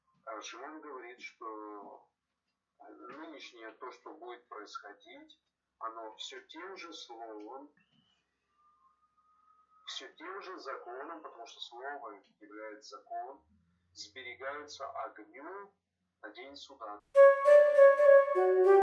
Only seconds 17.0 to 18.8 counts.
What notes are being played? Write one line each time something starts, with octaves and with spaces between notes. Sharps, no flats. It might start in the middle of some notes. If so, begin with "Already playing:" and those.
C#5
D5
C#5
D5
C#5
F#4
G4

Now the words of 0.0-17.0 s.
а Шимон говорит, что нынешнее то, что будет происходить, оно все тем же словом, все тем же законом, потому что слово является закон, сберегаются огню на день суда.